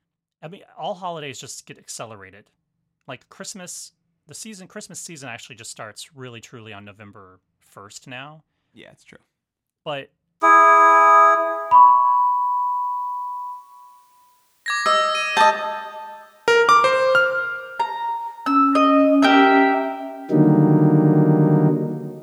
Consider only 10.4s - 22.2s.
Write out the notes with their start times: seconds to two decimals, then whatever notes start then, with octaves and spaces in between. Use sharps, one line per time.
10.42 E4 G#4
11.71 B5 C#6
14.66 D6 G#6 A#6
14.86 D#5 E6
15.15 D#7
15.37 D#5 A5 G6
16.48 A#4
16.69 D6
16.84 C5
17.15 F6
17.80 A#5
18.46 C#4 E6
18.75 D#5
19.22 G4 A#4 E5
20.31 D3 D#3 F#3 G3 A#3 D#4